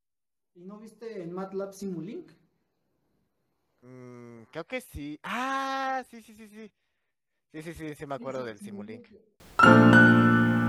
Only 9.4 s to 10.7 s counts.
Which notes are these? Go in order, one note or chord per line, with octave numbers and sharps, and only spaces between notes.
E6
A#2 F3 A3 D4 F6
F#6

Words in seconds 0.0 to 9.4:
¿Y no viste en MATLAB Simulink? Mm, creo que sí. Ah, sí, sí, sí, sí. Sí, sí, sí, sí me acuerdo sí, del Simulink.